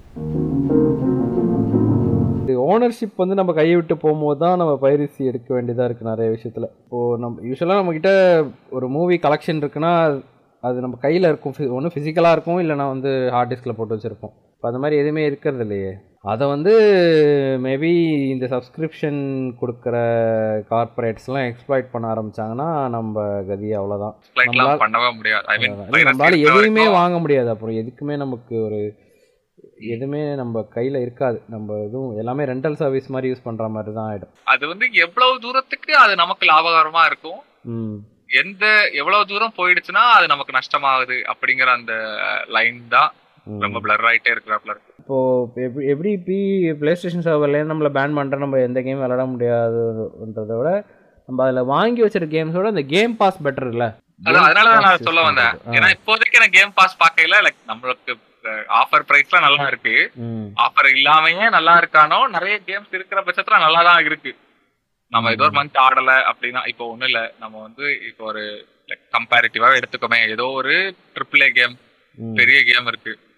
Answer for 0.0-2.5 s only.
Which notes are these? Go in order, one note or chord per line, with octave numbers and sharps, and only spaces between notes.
D#2
D#3 F#3 C4
C#3
A3 C4 D#4 A#4
C3
F#3 C4
A#2
F3 A3
A1
A2 F#3 C4 D#4
F#1
F#2 F3 A3
A#2